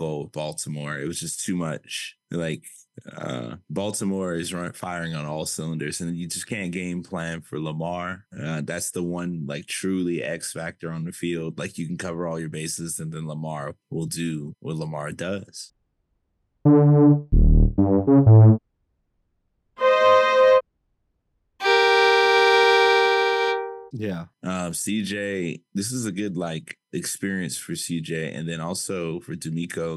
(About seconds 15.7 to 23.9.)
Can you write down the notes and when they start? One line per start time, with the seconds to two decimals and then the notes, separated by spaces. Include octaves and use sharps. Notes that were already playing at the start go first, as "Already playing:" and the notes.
16.65 D3
17.32 D#1
17.78 G2
18.07 C#3
18.26 A2
19.81 C5 D#5
21.62 G4 A#4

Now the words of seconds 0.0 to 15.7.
goal with Baltimore. It was just too much. Like uh, Baltimore is run, firing on all cylinders, and you just can't game plan for Lamar. Uh, that's the one like truly X factor on the field. Like you can cover all your bases, and then Lamar will do what Lamar does.